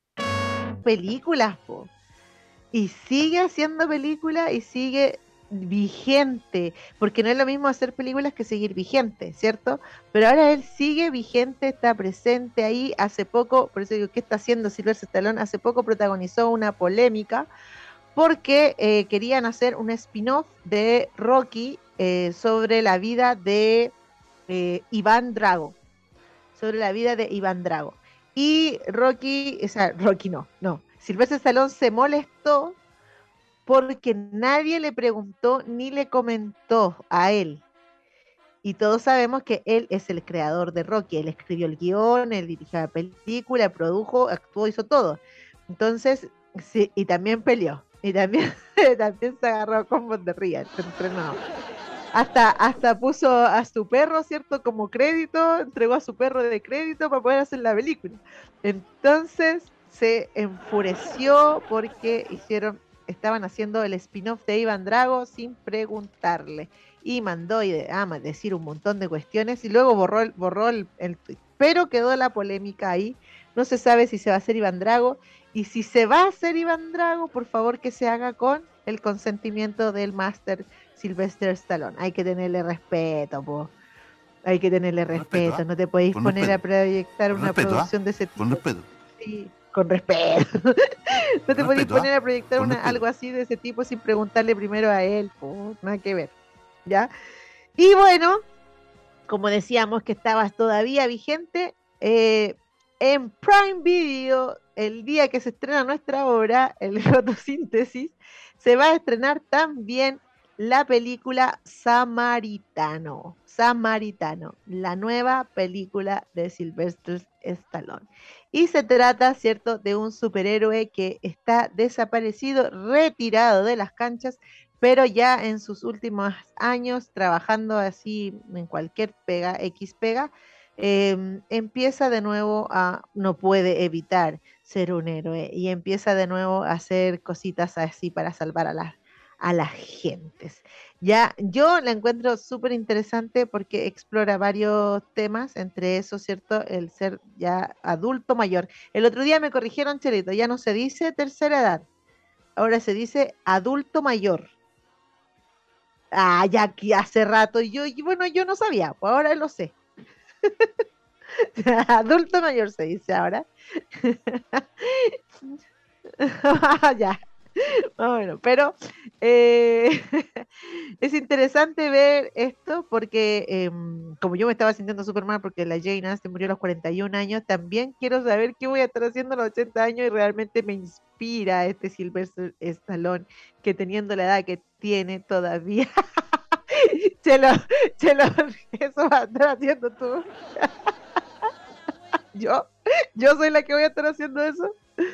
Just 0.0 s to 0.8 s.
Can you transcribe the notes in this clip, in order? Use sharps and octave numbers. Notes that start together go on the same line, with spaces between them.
G2 A3 B3 C#5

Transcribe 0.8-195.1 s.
películas, po. Y sigue haciendo películas y sigue vigente, porque no es lo mismo hacer películas que seguir vigente, ¿cierto? Pero ahora él sigue vigente, está presente ahí. Hace poco, por eso digo, ¿qué está haciendo Silvestre Stallone? Hace poco protagonizó una polémica porque eh, querían hacer un spin-off de Rocky eh, sobre la vida de eh, Iván Drago. Sobre la vida de Iván Drago. Y Rocky, o sea, Rocky no, no. Silvestre Stallone se molestó porque nadie le preguntó ni le comentó a él. Y todos sabemos que él es el creador de Rocky. Él escribió el guion, él dirigió la película, produjo, actuó, hizo todo. Entonces, sí, y también peleó. Y también, también se agarró a combos de ría, se. Hasta, hasta puso a su perro, ¿cierto? Como crédito, entregó a su perro de crédito para poder hacer la película. Entonces se enfureció porque hicieron, estaban haciendo el spin-off de Iván Drago sin preguntarle. Y mandó y de, ah, ma- decir un montón de cuestiones y luego borró el, borró el, el tweet. Pero quedó la polémica ahí. No se sabe si se va a hacer Iván Drago. Y si se va a hacer Iván Drago, por favor que se haga con el consentimiento del máster Sylvester Stallone. Hay que tenerle respeto, po. Hay que tenerle respeto. respeto, ¿ah? No te podéis poner a proyectar Con una respeto, ¿ah? producción de ese tipo. Con respeto. Sí, con respeto. no te ¿ah? poner a proyectar una- respeto. algo así de ese tipo sin preguntarle primero a él. po. Nada que ver. ¿Ya? Y bueno, como decíamos que estabas todavía vigente, eh, en Prime Video, el día que se estrena nuestra obra, el fotosíntesis, se va a estrenar también la película Samaritano. Samaritano, la nueva película de Sylvester Stallone. Y se trata, ¿cierto?, de un superhéroe que está desaparecido, retirado de las canchas, pero ya en sus últimos años, trabajando así en cualquier pega, X pega, eh, empieza de nuevo a, no puede evitar ser un héroe y empieza de nuevo a hacer cositas así para salvar a las a las gentes. Ya, yo la encuentro súper interesante porque explora varios temas, entre esos, ¿cierto? El ser ya adulto mayor. El otro día me corrigieron, Chelito, ya no se dice tercera edad, ahora se dice adulto mayor. Ah, ya aquí hace rato, yo, y bueno, yo no sabía, pues ahora lo sé. adulto mayor se dice ahora. ya. Ah, Bueno, pero eh, es interesante ver esto porque em, como yo me estaba sintiendo súper mal porque la Jane Austen murió a los 41 años, también quiero saber qué voy a estar haciendo a los 80 años y realmente me inspira este Sylvester Stallone que teniendo la edad que tiene todavía. Chelo, Chelo, eso va a estar haciendo tú. yo, yo soy la que voy a estar haciendo eso.